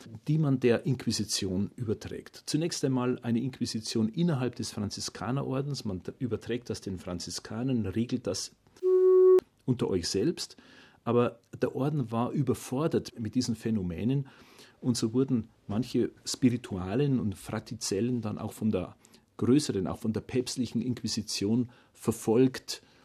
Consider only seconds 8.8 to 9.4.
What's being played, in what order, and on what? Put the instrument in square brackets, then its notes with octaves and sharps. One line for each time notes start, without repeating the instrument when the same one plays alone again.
[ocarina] F#4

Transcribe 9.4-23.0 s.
unter euch selbst, aber der Orden war überfordert mit diesen Phänomenen und so wurden manche Spiritualen und Fratizellen dann auch von der größeren, auch von der päpstlichen Inquisition verfolgt,